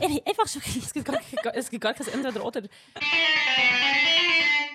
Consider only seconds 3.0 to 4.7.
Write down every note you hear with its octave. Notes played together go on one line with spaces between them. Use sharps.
D4
E4
D#4
D4
C4
B3
B3
C#4
D4
E4
F4
E4
D4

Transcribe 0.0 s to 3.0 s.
Ich bin einfach schockiert. Es gibt gar, es gibt gar kein Entweder oder.